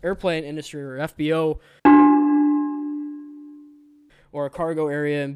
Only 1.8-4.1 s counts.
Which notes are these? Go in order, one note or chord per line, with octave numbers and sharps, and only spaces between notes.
D4 F#4